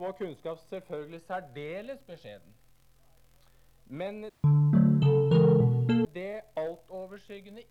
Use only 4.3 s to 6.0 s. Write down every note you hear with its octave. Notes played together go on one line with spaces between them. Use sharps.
D3
F#3 A3
C#3 A4
E3 G#3 A#4
B2
A#3 A4